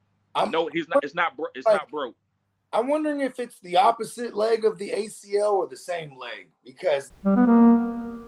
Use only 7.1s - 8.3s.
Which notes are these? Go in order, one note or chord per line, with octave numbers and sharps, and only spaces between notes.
G3
B3
A#3